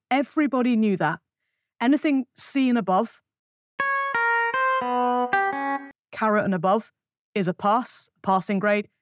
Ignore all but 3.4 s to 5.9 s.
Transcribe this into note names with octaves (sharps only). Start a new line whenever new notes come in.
C#5
A#4
C5
B3
G4
C#4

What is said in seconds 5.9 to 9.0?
carrot and above, is a pass, a passing grade.